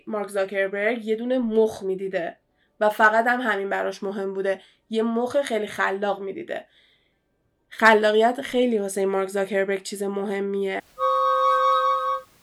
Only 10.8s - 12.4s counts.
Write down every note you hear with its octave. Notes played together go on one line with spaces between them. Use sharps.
C5 C#6 D#6